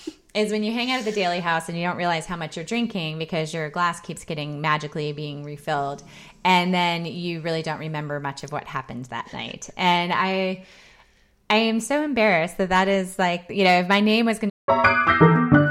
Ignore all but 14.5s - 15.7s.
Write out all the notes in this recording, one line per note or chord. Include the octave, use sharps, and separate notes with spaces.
C#5 E5 A#5
D6 D#6 F#6 G#6 C7 D7
D6 E6 F#6 G6 A#6 C7
D#3 E3 A4 A#4
B3
D3 D5 F#6